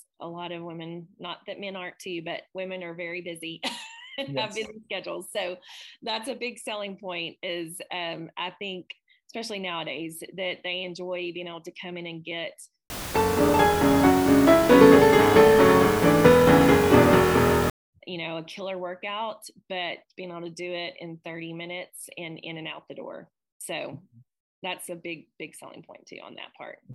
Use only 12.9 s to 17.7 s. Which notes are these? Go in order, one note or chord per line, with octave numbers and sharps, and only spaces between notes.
F#1 A4 A5
E2 D3 G#3 D4
A5
E1 G#4 G#5
E2 C#3 G#3
F#2 F#4 F#5
C#3 G#3 D4
C#2 E4 E5
C#3 F#3 B3 C#4 B4
A3 A4
G#1 G#4
A4
G#3 G#4
G#2
G#1 A3 A4
F#2 C#3 F#3 C#4
G#2
E3 A3 D4
E1 B3 B4
D2 C#3 E3
F#1 G#4
E2 B2 G#3 D4 F#4
E1 F#4
E2 B2 G#3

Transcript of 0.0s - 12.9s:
a lot of women, not that men aren't too, but women are very busy. yes. have busy schedules. So that's a big selling point is um, I think, especially nowadays, that they enjoy being able to come in and get,